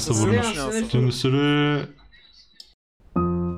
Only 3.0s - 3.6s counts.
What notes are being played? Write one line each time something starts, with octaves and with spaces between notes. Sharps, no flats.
F2 D#6